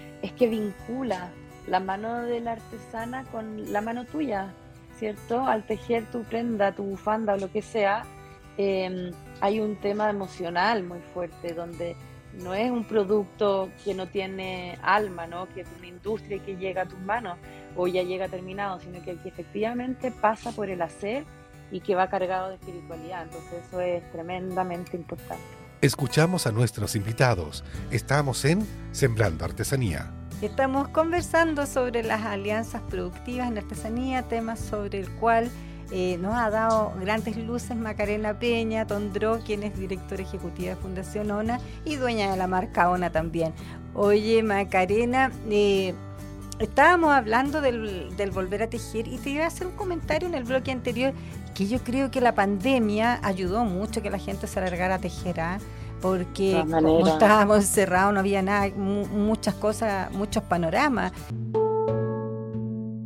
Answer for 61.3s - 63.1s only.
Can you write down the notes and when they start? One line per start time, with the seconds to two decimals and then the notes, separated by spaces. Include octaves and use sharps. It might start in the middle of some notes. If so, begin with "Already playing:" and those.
Already playing: A#2 A3
61.55 A4
61.88 A#2 A3 C#5
62.53 A#2 A3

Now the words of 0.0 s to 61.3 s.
es que vincula la mano de la artesana con la mano tuya, ¿cierto? Al tejer tu prenda, tu bufanda o lo que sea, em, hay un tema emocional muy fuerte donde no es un producto que no tiene alma, ¿no? que es una industria que llega a tus manos o ya llega terminado, sino que, que efectivamente pasa por el hacer y que va cargado de espiritualidad. Entonces eso es tremendamente importante. Escuchamos a nuestros invitados. Estamos en Sembrando Artesanía. Estamos conversando sobre las alianzas productivas en artesanía, temas sobre el cual eh, nos ha dado grandes luces Macarena Peña, Tondró, quien es directora ejecutiva de Fundación ONA y dueña de la marca ONA también. Oye, Macarena, eh, estábamos hablando del, volver a tejer y te iba a hacer un comentario en el bloque anterior que yo creo que la pandemia ayudó mucho que la gente se alargara a tejer. ¿ah? porque como estábamos encerrados no había nada, muchas cosas, muchos panoramas